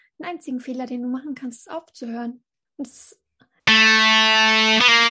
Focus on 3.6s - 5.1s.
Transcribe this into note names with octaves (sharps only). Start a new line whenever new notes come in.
A3
B3
A#3